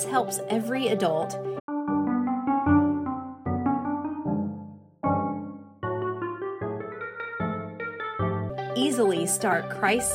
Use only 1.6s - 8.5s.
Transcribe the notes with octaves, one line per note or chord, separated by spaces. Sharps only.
D4
G2 D#3 G3 D4
B3
C4
C#4
F#2 D3 F#3 D4
C4
F#2 D3 F#3 B3
C#4
D4
D#4
G2 D3 F3 G#3
G2 D3 F3 G#3 C#4
A2 F#3 A3 F#4
F#4
F4
G4
A2 F#3 A3 G#4
A4
B4
A#4
A#4
G#2 F3 A3 A4
A#4
A4
G#2 F3 A3 G4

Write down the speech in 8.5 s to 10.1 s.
easily start Christ